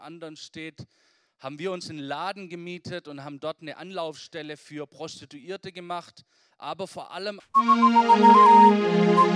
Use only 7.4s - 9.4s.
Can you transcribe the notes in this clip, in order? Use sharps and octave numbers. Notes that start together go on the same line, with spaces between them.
A#3 A#4 C#6
C#6
C6
G#3 G#4 A#5
A#5
A#5
G#3 G#4 C6
A#5
F3 F4
C6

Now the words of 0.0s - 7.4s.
anderen steht, haben wir uns einen Laden gemietet und haben dort eine Anlaufstelle für Prostituierte gemacht, aber vor allem